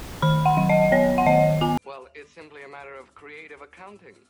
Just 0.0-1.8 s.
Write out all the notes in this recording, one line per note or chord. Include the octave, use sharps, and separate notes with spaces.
D#3 B5
F#5
F#3
D#5
B3 C#5
F#5
D#3 D#5
B3 G#5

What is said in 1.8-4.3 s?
Well, it's simply a matter of creative accounting.